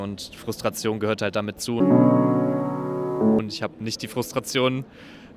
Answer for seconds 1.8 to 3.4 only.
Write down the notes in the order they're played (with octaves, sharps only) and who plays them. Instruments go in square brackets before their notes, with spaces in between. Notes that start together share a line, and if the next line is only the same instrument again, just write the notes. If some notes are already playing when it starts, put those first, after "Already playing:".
Already playing: [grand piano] D3 F#3 C#4
[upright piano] B2
A2